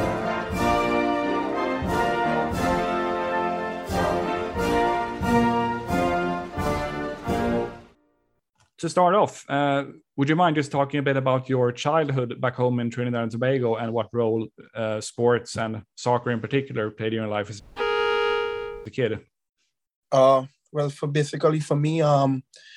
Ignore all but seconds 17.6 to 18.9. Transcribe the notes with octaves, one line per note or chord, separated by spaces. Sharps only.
G#4 A#4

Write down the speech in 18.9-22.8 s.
a kid? Uh, well, for basically for me, um,